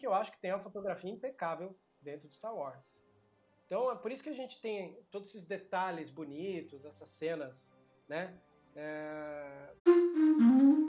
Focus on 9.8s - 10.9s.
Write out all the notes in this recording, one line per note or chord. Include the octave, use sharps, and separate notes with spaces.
F4
D#4
A#3
C4
C#4
D#4